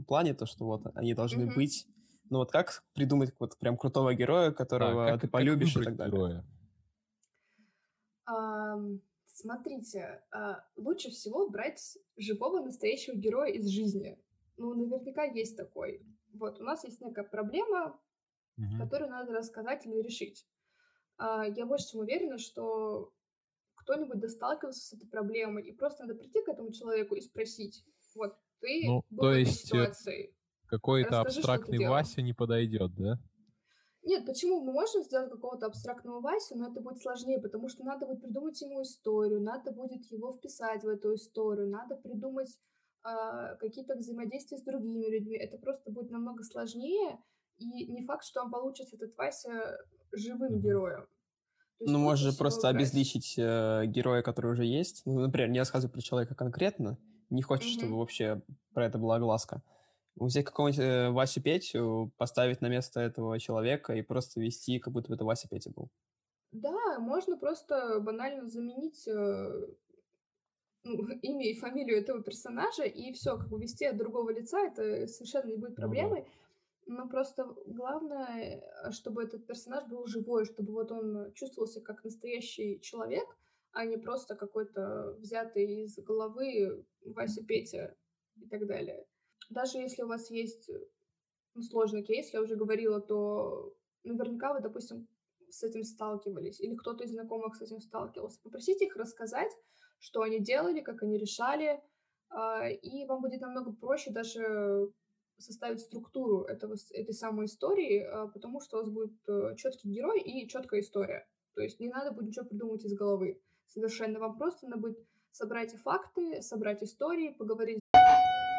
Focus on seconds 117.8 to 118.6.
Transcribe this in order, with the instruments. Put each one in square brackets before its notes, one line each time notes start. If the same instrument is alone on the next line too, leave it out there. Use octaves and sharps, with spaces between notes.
[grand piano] F#5